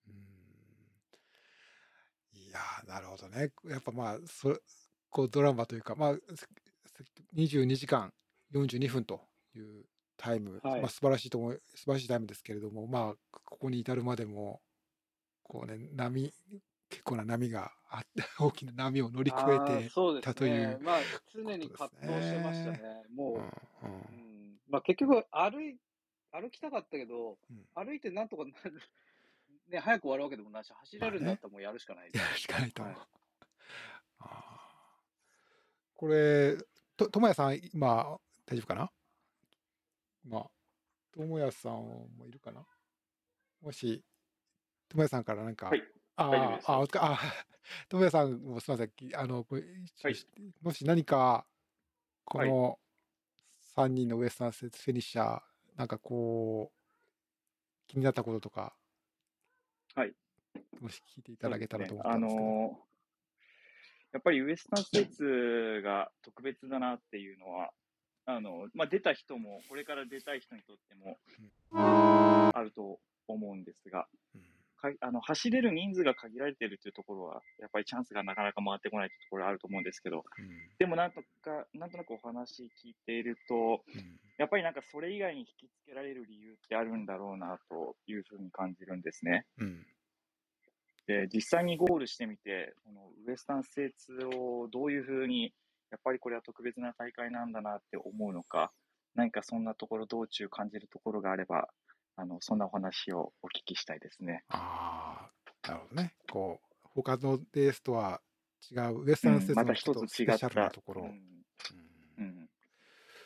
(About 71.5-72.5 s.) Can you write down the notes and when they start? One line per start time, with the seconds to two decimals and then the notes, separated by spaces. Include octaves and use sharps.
71.74 A2 G#3 D#4 E4
71.83 F#4
71.91 E4